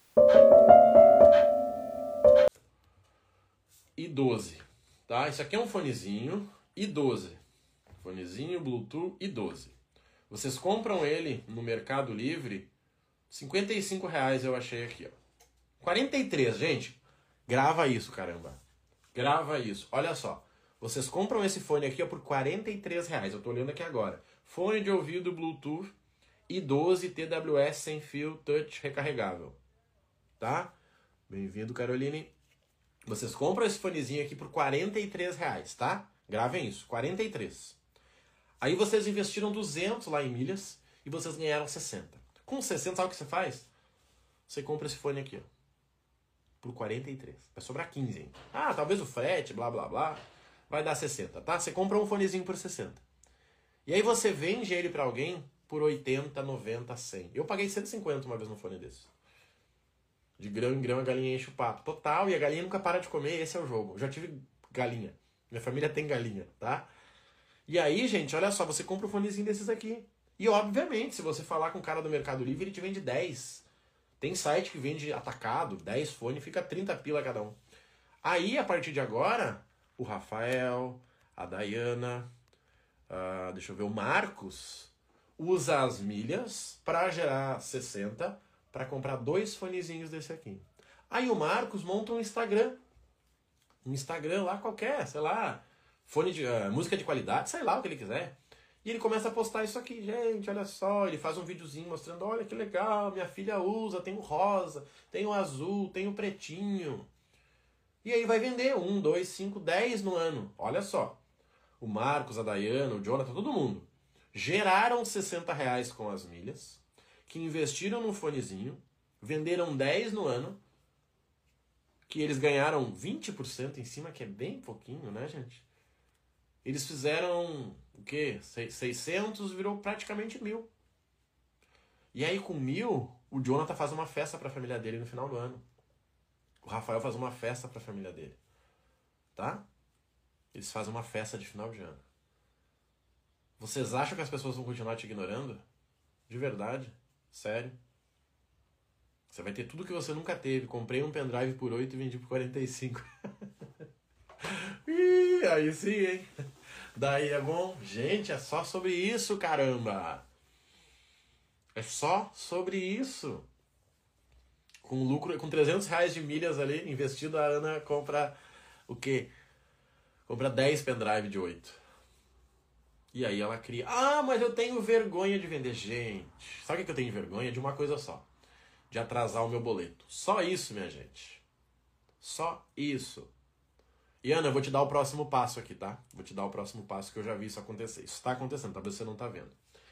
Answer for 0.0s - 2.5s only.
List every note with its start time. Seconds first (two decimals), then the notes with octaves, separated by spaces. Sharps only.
0.17 C5 D5
0.34 C#5 D#5
0.51 D5 E5
0.68 D#5 F5
0.95 D5 E5
1.20 D5 E5
2.24 C5 D5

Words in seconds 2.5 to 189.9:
e 12, tá? Isso aqui é um fonezinho e 12. Fonezinho Bluetooth e 12. Vocês compram ele no Mercado Livre, 55 reais eu achei aqui, ó. 43, gente. Grava isso, caramba. Grava isso. Olha só. Vocês compram esse fone aqui ó, por 43 reais. Eu tô olhando aqui agora. Fone de ouvido Bluetooth e 12 TWS sem fio touch recarregável. Tá? Bem-vindo, Caroline. Vocês compram esse fonezinho aqui por 43 reais, tá? Gravem isso, 43. Aí vocês investiram 200 lá em milhas e vocês ganharam 60. Com 60, sabe o que você faz? Você compra esse fone aqui, ó por 43. Vai sobrar 15 hein? Ah, talvez o frete, blá blá blá. Vai dar 60, tá? Você compra um fonezinho por 60. E aí você vende ele para alguém por 80, 90, 100. Eu paguei 150 uma vez no fone desse. De grão em grão a galinha enche o pato. Total, e a galinha nunca para de comer, esse é o jogo. Eu já tive galinha. Minha família tem galinha, tá? E aí, gente, olha só, você compra um fonezinho desses aqui. E obviamente, se você falar com o cara do Mercado Livre, ele te vende 10. Tem site que vende atacado, 10 fones, fica 30 pila cada um. Aí, a partir de agora, o Rafael, a Dayana, uh, deixa eu ver, o Marcos, usa as milhas para gerar 60 para comprar dois fonezinhos desse aqui. Aí o Marcos monta um Instagram. Um Instagram lá qualquer, sei lá, fone de uh, música de qualidade, sei lá o que ele quiser. E ele começa a postar isso aqui, gente, olha só, ele faz um videozinho mostrando, olha que legal, minha filha usa, tem o rosa, tem o azul, tem o pretinho. E aí vai vender um, dois, cinco, dez no ano. Olha só. O Marcos, a Dayana, o Jonathan, todo mundo. Geraram 60 reais com as milhas, que investiram num fonezinho, venderam 10 no ano, que eles ganharam 20% em cima, que é bem pouquinho, né, gente? Eles fizeram o quê? 600 virou praticamente mil. E aí com mil, o Jonathan faz uma festa para a família dele no final do ano. O Rafael faz uma festa para a família dele. Tá? Eles fazem uma festa de final de ano. Vocês acham que as pessoas vão continuar te ignorando? De verdade? Sério? Você vai ter tudo que você nunca teve. Comprei um pendrive por 8 e vendi por 45. Ih, aí sim, hein? Daí é bom. Gente, é só sobre isso, caramba! É só sobre isso. Com lucro, com 300 reais de milhas ali investido, a Ana compra o quê? Compra 10 pendrive de 8. E aí ela cria. Ah, mas eu tenho vergonha de vender. Gente, sabe o que eu tenho vergonha? De uma coisa só. De atrasar o meu boleto. Só isso, minha gente. Só isso. E Ana, eu vou te dar o próximo passo aqui, tá? Vou te dar o próximo passo que eu já vi isso acontecer. Isso está acontecendo, talvez você não tá vendo.